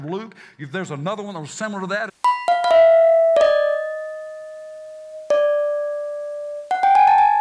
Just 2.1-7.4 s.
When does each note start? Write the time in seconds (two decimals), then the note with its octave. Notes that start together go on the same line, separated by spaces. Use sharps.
2.24 B5
2.48 F5
2.64 F5
2.71 E5
3.36 D5
3.41 D#5
5.30 D5
6.71 F#5
6.83 G5
6.95 G#5
7.07 A5
7.18 G#5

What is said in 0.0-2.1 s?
Luke. If there's another one that was similar to that